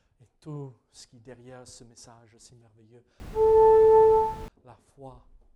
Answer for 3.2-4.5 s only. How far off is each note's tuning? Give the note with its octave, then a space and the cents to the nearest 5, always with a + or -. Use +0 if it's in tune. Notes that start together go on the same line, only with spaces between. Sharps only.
A4 +0